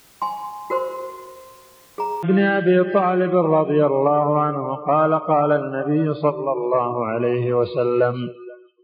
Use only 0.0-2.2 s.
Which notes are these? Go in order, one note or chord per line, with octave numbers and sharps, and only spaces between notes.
G#5 C6
F#4 A#4 C5 C6
G#4 A#5